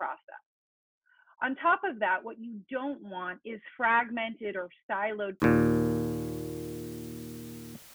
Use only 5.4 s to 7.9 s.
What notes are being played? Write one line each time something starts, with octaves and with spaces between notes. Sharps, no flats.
D#2 A#2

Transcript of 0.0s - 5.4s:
process On top of that, what you don't want is fragmented or siloed